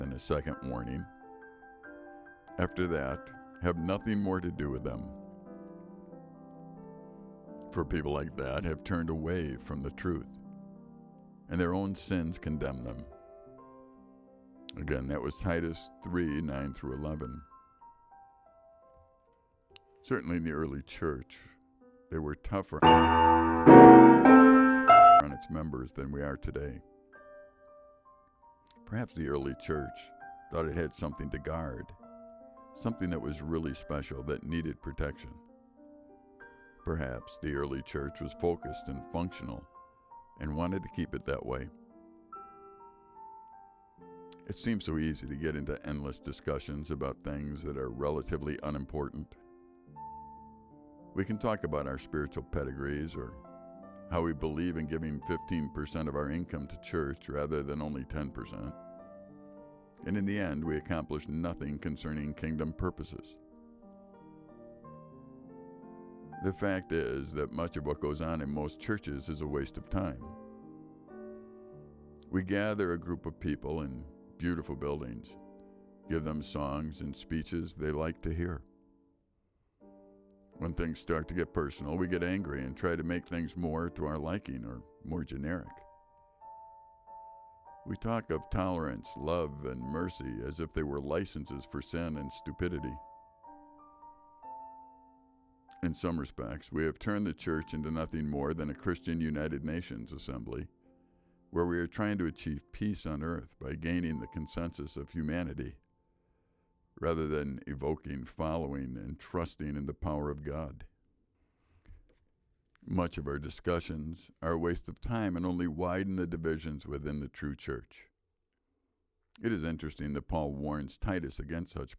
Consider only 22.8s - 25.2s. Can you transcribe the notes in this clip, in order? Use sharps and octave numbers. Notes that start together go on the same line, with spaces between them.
E2 A5 F7
C3 E3 G#3 A#3 C#4 F#4
C4 A4
F5 E6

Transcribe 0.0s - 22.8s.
and a second warning. After that, have nothing more to do with them. For people like that have turned away from the truth and their own sins condemn them. Again, that was Titus 3 9 through 11. Certainly in the early church, they were tougher